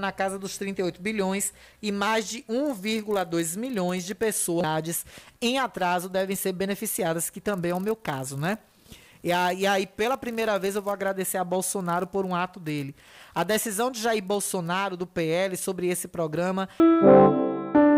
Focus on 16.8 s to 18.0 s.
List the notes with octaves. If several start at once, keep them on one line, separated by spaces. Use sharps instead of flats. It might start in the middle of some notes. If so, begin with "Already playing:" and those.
Already playing: E4
D3 G3 C4
D4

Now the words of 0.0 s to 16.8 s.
na casa dos 38 bilhões e mais de 1,2 milhões de pessoas em atraso devem ser beneficiadas, que também é o meu caso, né? E aí, pela primeira vez, eu vou agradecer a Bolsonaro por um ato dele. A decisão de Jair Bolsonaro, do PL, sobre esse programa